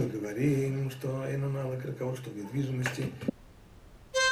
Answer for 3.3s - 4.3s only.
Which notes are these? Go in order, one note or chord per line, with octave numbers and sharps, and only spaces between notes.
C5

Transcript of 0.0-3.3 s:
мы говорим, что эйну налы каркаот, что в недвижимости